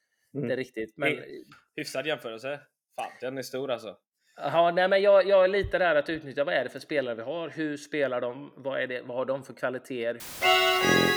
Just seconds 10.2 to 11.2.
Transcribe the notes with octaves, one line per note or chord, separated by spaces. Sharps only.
F#4 E5 F#5 E6 C7 E7 F7
F1 G#4 G#6 B6